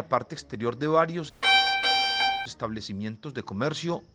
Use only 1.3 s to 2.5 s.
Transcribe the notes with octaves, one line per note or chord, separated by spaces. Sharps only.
G5
G5